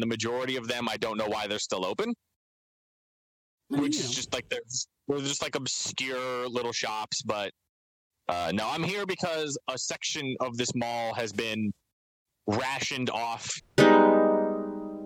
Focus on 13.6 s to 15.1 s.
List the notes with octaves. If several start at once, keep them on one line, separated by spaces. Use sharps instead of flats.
G3 G#3 B3 D#4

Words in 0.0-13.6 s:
the majority of them, I don't know why they're still open. I Which you is just like they're, they're just like obscure little shops. But uh, no, I'm here because a section of this mall has been rationed off